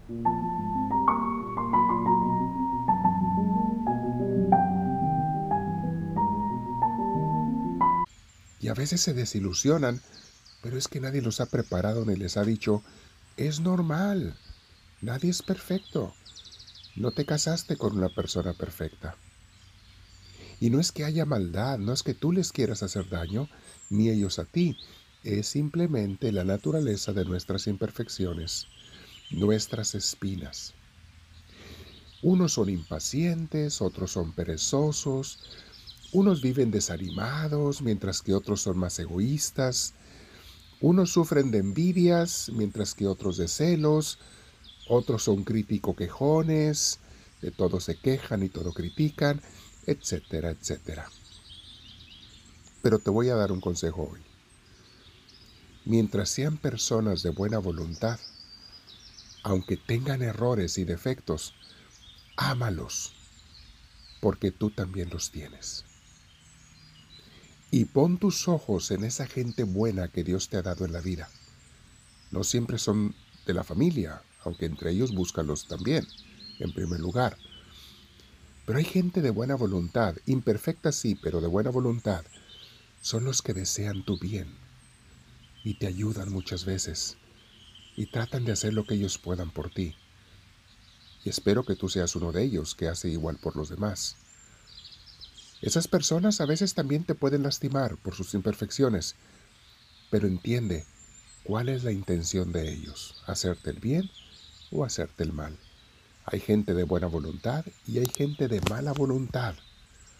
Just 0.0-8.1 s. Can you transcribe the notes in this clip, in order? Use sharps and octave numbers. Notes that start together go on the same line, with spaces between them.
A#2
F3 A5
F3
G#2
C4
G3 A#5
A#3 C#6
G3
A#2
A#3 C6
F#3 B5
A#2 C6
F#3 A#5
B2
C4
C4
B2
F#2 A5
F#2 A5
F#2
G#3
A#3
A#3
B2 G#5
B2
G3
F#2
F#2 G5
G3
C3
D#3
D#3
G3
G2 G#5
E3
E3
G2
G#3 A#5
G#3
B2
B2
A#3 A5
G3
D#3
A#3
C4
F3
F3 B5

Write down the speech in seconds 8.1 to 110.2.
y a veces se desilusionan, pero es que nadie los ha preparado ni les ha dicho, es normal. Nadie es perfecto. No te casaste con una persona perfecta. Y no es que haya maldad, no es que tú les quieras hacer daño, ni ellos a ti. Es simplemente la naturaleza de nuestras imperfecciones, nuestras espinas. Unos son impacientes, otros son perezosos, unos viven desanimados, mientras que otros son más egoístas. Unos sufren de envidias, mientras que otros de celos. Otros son crítico quejones, de todo se quejan y todo critican, etcétera, etcétera. Pero te voy a dar un consejo hoy. Mientras sean personas de buena voluntad, aunque tengan errores y defectos, ámalos, porque tú también los tienes. Y pon tus ojos en esa gente buena que Dios te ha dado en la vida. No siempre son de la familia, aunque entre ellos búscalos también, en primer lugar. Pero hay gente de buena voluntad, imperfecta sí, pero de buena voluntad. Son los que desean tu bien y te ayudan muchas veces y tratan de hacer lo que ellos puedan por ti. Y espero que tú seas uno de ellos que hace igual por los demás. Esas personas a veces también te pueden lastimar por sus imperfecciones, pero entiende cuál es la intención de ellos, hacerte el bien o hacerte el mal. Hay gente de buena voluntad y hay gente de mala voluntad.